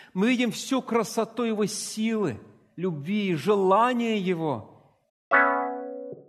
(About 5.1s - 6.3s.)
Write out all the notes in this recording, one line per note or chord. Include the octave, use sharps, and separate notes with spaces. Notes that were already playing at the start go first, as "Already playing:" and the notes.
B3 C#4 C#5 E5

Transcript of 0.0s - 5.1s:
мы видим всю красоту Его силы– любви, желания Его